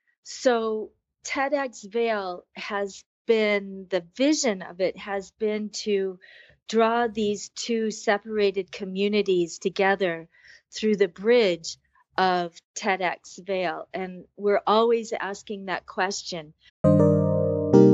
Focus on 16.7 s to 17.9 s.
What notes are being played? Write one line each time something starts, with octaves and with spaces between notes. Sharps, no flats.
G2 D#3 G3 D4 C5 D#5
A#4 D5
C3 G3 A#3 D#4 G4 A#4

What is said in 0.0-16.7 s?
so TEDx Vail has been, the vision of it has been to draw these two separated communities together through the bridge of TEDx Vail. And we're always asking that question